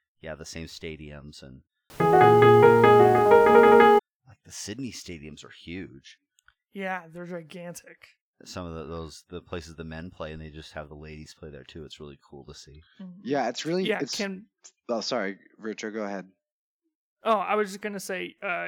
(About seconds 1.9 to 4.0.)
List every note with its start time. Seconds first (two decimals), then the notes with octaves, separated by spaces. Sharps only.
2.00 E3 G#4
2.13 F#4
2.21 A#2 G#4
2.42 A#2 G#4
2.63 A#2 A#4
2.83 G#3 G#4
2.99 F#4
3.05 D#4
3.15 G#4
3.26 G#3
3.31 A#4
3.46 A#3 G#4
3.55 A#4
3.63 G#4
3.67 A#3 A#4
3.80 G#4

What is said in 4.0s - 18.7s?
like the Sydney stadiums are huge. Yeah, they're gigantic. Some of the, those the places the men play and they just have the ladies play there too. It's really cool to see. Mm-hmm. Yeah, it's really. yeah, it's, can Oh, sorry, Richard. Go ahead. Oh, I was just gonna say, uh,